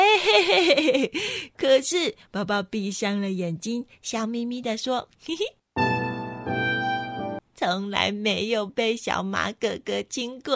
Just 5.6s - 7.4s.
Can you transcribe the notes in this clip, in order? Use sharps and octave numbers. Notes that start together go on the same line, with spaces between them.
B1 A2 G3 B3 A5
B1 A2 G3 B3 G5
A2 G3 D4 G4